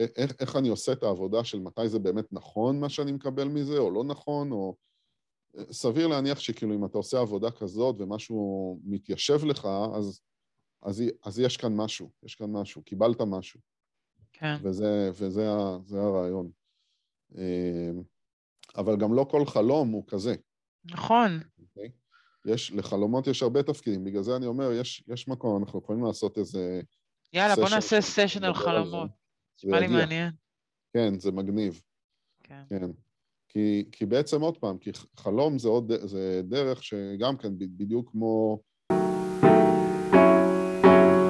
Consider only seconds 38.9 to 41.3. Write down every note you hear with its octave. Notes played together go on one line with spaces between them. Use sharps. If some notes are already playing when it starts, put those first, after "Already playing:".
Already playing: D#3 F#3 A3
D#3 F#3 A3
F#3 C#4 E4
F#3 C#4 E4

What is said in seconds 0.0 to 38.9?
איך, איך אני עושה את העבודה של מתי זה באמת נכון מה שאני מקבל מזה, או לא נכון, או... סביר להניח שכאילו אם אתה עושה עבודה כזאת ומשהו מתיישב לך, אז, אז, אז יש כאן משהו, יש כאן משהו, קיבלת משהו. כן. וזה, וזה זה הרעיון. אמ, אבל גם לא כל חלום הוא כזה. נכון. Okay? אוקיי? יש, לחלומות יש הרבה תפקידים, בגלל זה אני אומר, יש, יש מקום, אנחנו יכולים לעשות איזה... יאללה, בוא נעשה סשן על חלומות. נשמע לי מעניין. כן, זה מגניב. כן. כן. כי, כי בעצם עוד פעם, כי חלום זה עוד, זה דרך שגם כן בדיוק כמו